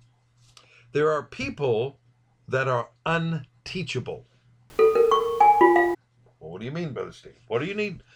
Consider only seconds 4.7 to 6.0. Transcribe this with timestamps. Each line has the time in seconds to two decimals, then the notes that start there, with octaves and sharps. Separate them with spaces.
4.79 A4
4.95 A#4
5.11 C#6
5.40 G#5
5.61 F4
5.76 F5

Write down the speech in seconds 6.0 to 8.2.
Well, what do you mean, Brother Steve? What do you need?